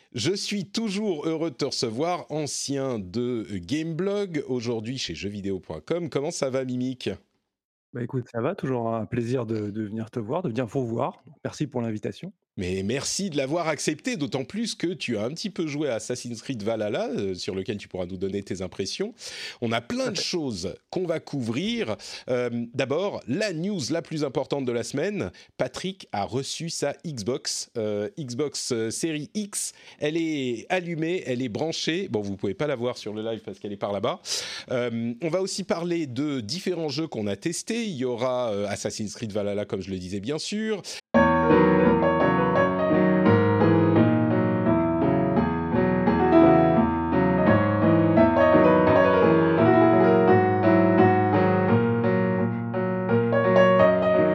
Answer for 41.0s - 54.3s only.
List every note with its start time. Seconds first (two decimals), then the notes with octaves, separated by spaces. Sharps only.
41.14 E2 C#5
41.43 A#4
41.50 D#3 F#3 B4
41.79 B4
41.85 E2 A#4
42.02 C#5
42.20 C#3 F#3 C#5
42.38 B4
42.55 F#2 C#5
42.79 D#5
42.90 D#3 F#3
43.25 G#2 A#4
43.60 E3 G#4
43.96 A#2 D#4
44.30 F#3
44.66 E2 E4
45.01 C#3 F#3 G#4
45.36 E2 G#4
45.72 B2 F#3
46.06 E2 G#4
46.20 F#4
46.32 E4
46.41 C#3 E3 F#4
46.77 E2
47.12 C#3 F#3
47.38 D#5
47.46 G#2 C#5
47.82 E3 D#5
48.17 E2 E5
48.36 C#5
48.40 D#5
48.52 D#3 F#3
48.64 B4
48.87 F#2 D#5
48.96 C#5
49.04 B4
49.13 A#4
49.22 E3 G#4
49.58 A#2 E4
49.66 F#4
49.73 E4
49.81 G#4
49.93 F#3
50.00 G#4
50.04 A#4
50.28 G#2 F#4
50.63 F#3 E4
50.98 G#2 F#4
51.33 D#3 F#3 G#4
51.68 A#2 A#4
52.04 F#3
52.38 A#2
52.74 F#3
53.09 A#2 A#4
53.33 C#5
53.44 F#3
53.56 C#5
53.79 F#2 D#5
54.02 D#5
54.14 D#3 F#3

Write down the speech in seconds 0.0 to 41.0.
Je suis toujours heureux de te recevoir, ancien de Gameblog, aujourd'hui chez jeuxvideo.com. Comment ça va, Mimic bah écoute, ça va, toujours un plaisir de, venir te voir, de venir vous voir. Merci pour l'invitation. Mais merci de l'avoir accepté, d'autant plus que tu as un petit peu joué à Assassin's Creed Valhalla, euh, sur lequel tu pourras nous donner tes impressions. On a plein de choses qu'on va couvrir. Euh, D'abord, la news la plus importante de la semaine, Patrick a reçu sa Xbox, euh, Xbox Series X. Elle est allumée, elle est branchée. Bon, vous pouvez pas la voir sur le live parce qu'elle est par là-bas. On va aussi parler de différents jeux qu'on a testés. Il y aura Assassin's Creed Valhalla, comme je le disais bien sûr.